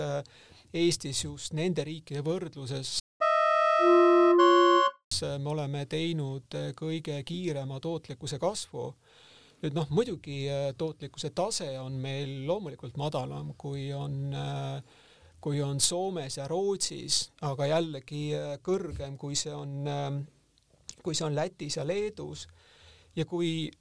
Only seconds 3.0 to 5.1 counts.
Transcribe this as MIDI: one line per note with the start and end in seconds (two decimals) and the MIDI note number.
3.21 4.31 75
3.21 4.31 76
3.80 4.77 65
4.39 4.87 73
4.39 4.87 84
4.39 4.87 90